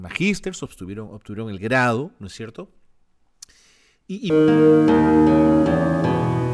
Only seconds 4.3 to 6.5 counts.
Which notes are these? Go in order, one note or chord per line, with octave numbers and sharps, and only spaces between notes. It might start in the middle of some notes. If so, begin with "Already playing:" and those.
Already playing: D#3
A#3
D#2
C#3
E2
B2